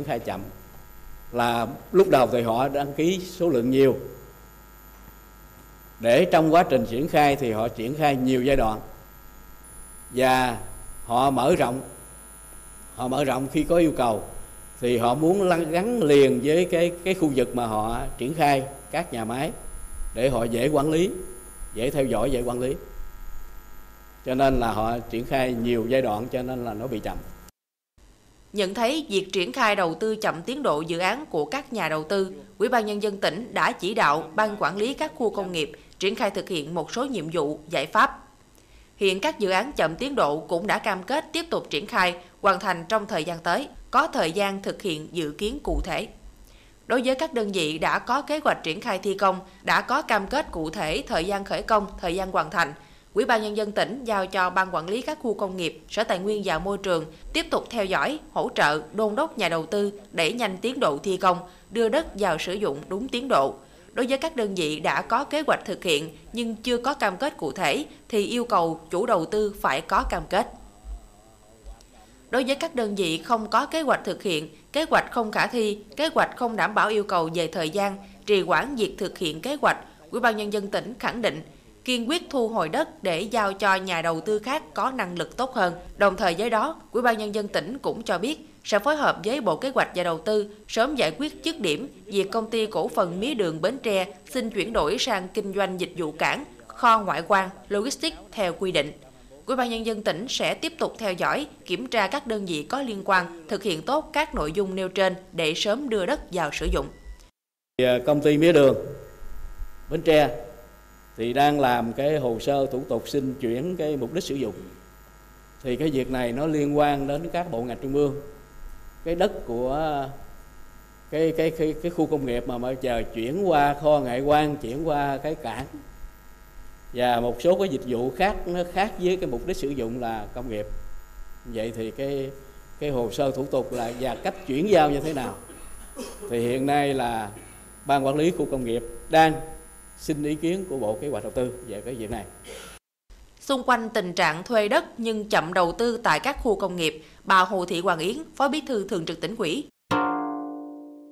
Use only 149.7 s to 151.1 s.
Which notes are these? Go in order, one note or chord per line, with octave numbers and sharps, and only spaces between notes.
D4 F4 F#4 G#4 A#4 C5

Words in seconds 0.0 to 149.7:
khai chậm là lúc đầu thì họ đăng ký số lượng nhiều để trong quá trình triển khai thì họ triển khai nhiều giai đoạn. Và họ mở rộng. Họ mở rộng khi có yêu cầu. Thì họ muốn gắn liền với cái cái khu vực mà họ triển khai các nhà máy để họ dễ quản lý dễ theo dõi dễ quản lý. Cho nên là họ triển khai nhiều giai đoạn cho nên là nó bị chậm. Nhận thấy việc triển khai đầu tư chậm tiến độ dự án của các nhà đầu tư, Ủy ban nhân dân tỉnh đã chỉ đạo ban quản lý các khu công nghiệp triển khai thực hiện một số nhiệm vụ, giải pháp. Hiện các dự án chậm tiến độ cũng đã cam kết tiếp tục triển khai, hoàn thành trong thời gian tới, có thời gian thực hiện dự kiến cụ thể. Đối với các đơn vị đã có kế hoạch triển khai thi công, đã có cam kết cụ thể thời gian khởi công, thời gian hoàn thành, Ủy ban nhân dân tỉnh giao cho ban quản lý các khu công nghiệp, Sở Tài nguyên và Môi trường tiếp tục theo dõi, hỗ trợ, đôn đốc nhà đầu tư để nhanh tiến độ thi công, đưa đất vào sử dụng đúng tiến độ. Đối với các đơn vị đã có kế hoạch thực hiện nhưng chưa có cam kết cụ thể thì yêu cầu chủ đầu tư phải có cam kết. Đối với các đơn vị không có kế hoạch thực hiện, kế hoạch không khả thi, kế hoạch không đảm bảo yêu cầu về thời gian, trì hoãn việc thực hiện kế hoạch, Ủy ban nhân dân tỉnh khẳng định kiên quyết thu hồi đất để giao cho nhà đầu tư khác có năng lực tốt hơn. Đồng thời với đó, Ủy ban nhân dân tỉnh cũng cho biết sẽ phối hợp với Bộ Kế hoạch và Đầu tư sớm giải quyết dứt điểm việc công ty cổ phần mía đường Bến Tre xin chuyển đổi sang kinh doanh dịch vụ cảng, kho ngoại quan, logistics theo quy định. Ủy ban nhân dân tỉnh sẽ tiếp tục theo dõi, kiểm tra các đơn vị có liên quan, thực hiện tốt các nội dung nêu trên để sớm đưa đất vào sử dụng. À, công ty mía đường Bến Tre thì đang làm cái hồ sơ thủ tục xin chuyển cái mục đích sử dụng thì cái việc này nó liên quan đến các bộ ngành trung ương cái đất của cái cái cái, cái khu công nghiệp mà bây giờ chuyển qua kho ngoại quan chuyển qua cái cảng. Và một số cái dịch vụ khác nó khác với cái mục đích sử dụng là công nghiệp. Vậy thì cái cái hồ sơ thủ tục là và cách chuyển giao như thế nào? Thì hiện nay là ban quản lý khu công nghiệp đang xin ý kiến của Bộ Kế hoạch Đầu tư về cái việc này. Xung quanh tình trạng thuê đất nhưng chậm đầu tư tại các khu công nghiệp, bà Hồ Thị Hoàng Yến, Phó Bí thư Thường trực tỉnh ủy,